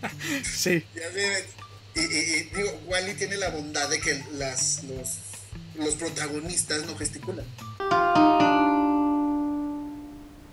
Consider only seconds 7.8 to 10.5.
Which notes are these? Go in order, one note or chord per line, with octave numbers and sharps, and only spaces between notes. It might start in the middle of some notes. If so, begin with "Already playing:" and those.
Already playing: G4
F4
D#4
D4